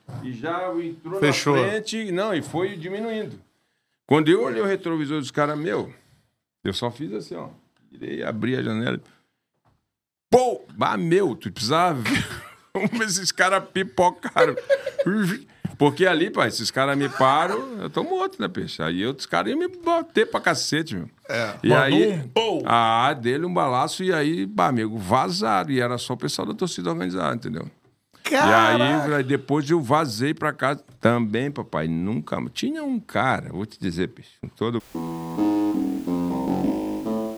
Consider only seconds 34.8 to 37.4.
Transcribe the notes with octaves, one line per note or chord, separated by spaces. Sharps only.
E2
G#2
D#1
F2
C2
F#1
G#1
A2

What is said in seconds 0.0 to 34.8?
E já entrou Fechou. na frente. Não, e foi diminuindo. Quando eu olhei o retrovisor dos caras, meu, eu só fiz assim, ó. Tirei, abri a janela. Pô! Bah, meu, tu precisava ver. Se esses caras pipocaram. Porque ali, pai, se os caras me param, eu tô morto, né, peixe? Aí outros caras iam me bater pra cacete, meu. É. E Mandou aí, um pou. ah, dele um balaço e aí, bah, amigo, vazaram. E era só o pessoal da torcida organizada, entendeu? E aí, depois eu vazei pra casa também, papai. Nunca. Tinha um cara, vou te dizer, peixe, com todo.